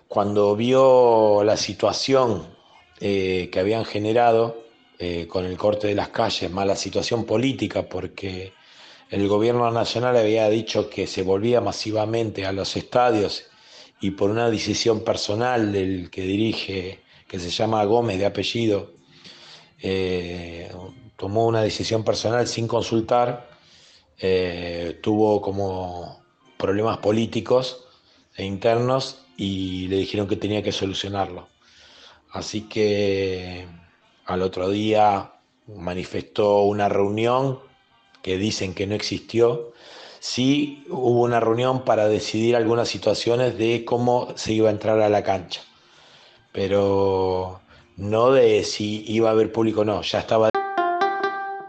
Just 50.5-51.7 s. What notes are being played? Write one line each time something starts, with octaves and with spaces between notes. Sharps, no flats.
G4
F4
G4
G4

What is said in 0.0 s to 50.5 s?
cuando vio la situación eh, que habían generado eh, con el corte de las calles, más la situación política, porque el gobierno nacional había dicho que se volvía masivamente a los estadios y por una decisión personal del que dirige, que se llama Gómez de apellido, eh, tomó una decisión personal sin consultar, eh, tuvo como problemas políticos e internos y le dijeron que tenía que solucionarlo. Así que al otro día manifestó una reunión que dicen que no existió. Sí hubo una reunión para decidir algunas situaciones de cómo se iba a entrar a la cancha. Pero no de si iba a haber público no, ya estaba